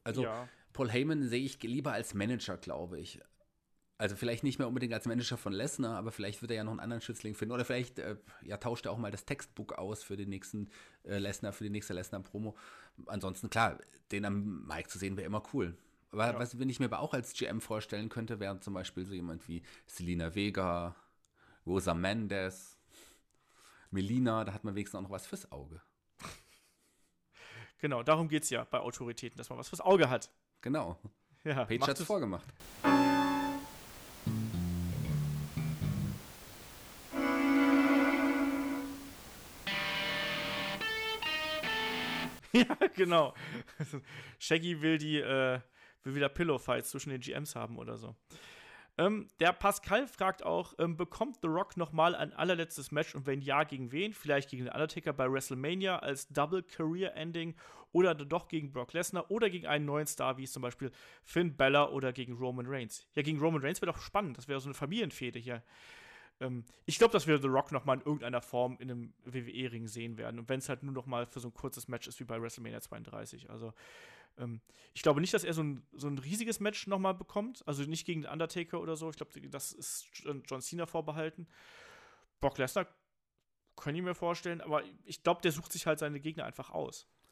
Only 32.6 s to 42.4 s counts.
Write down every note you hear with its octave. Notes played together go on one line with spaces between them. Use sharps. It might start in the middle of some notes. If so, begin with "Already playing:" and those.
B2 F#3 C#4 D4 A5
A2 C#3
F2
D1
D2 D3 D#3 F#3
D#2 C3
G1 C2 A2 D#3
B3 C#4 D4 E4
D#3 G3
A4
D#5 A#5
E2 A4